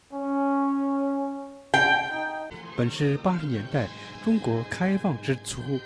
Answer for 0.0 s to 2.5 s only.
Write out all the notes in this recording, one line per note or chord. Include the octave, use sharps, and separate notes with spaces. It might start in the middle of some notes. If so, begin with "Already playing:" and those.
C#4
G5
D#4